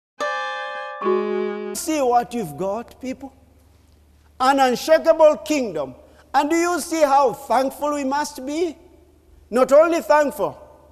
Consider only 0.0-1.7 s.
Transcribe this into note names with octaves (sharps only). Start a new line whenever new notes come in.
C5 D5 G#5
G#3 F#4 C#6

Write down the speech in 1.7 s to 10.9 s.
see what you've got, people? An unshakable kingdom. And do you see how thankful we must be? Not only thankful,